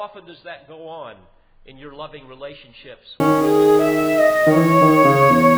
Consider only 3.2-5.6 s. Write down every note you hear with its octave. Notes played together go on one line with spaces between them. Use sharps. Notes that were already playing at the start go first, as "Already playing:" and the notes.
Already playing: D#3 C#4
G#4
E5
D#5
D#3
E3 C#5
D#3
C#3
E2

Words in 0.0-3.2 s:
often does that go on in your loving relationships